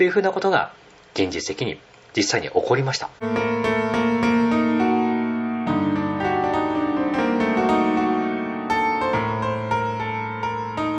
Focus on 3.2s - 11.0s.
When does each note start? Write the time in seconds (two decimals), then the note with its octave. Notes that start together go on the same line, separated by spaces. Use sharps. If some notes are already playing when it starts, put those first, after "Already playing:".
Already playing: A2 A3 A#3
3.36 A#3
3.64 A3
3.94 A#3
4.23 A#3
4.51 D#4
4.80 F#4
5.67 G2 D3 D#4
5.96 D4
6.20 G4
6.24 F#4
6.44 D4
6.53 D#4
6.75 D4
6.96 C4
7.14 C4
7.18 A#3
7.40 A3
7.57 F#4
7.69 D#4
7.97 F#4
8.70 A4
9.01 C5
9.13 A2 A#4
9.42 C5
9.71 A#4
10.00 A4
10.43 A#4
10.77 D#4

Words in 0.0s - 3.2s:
というふうなことが、現実的に実際に起こりました。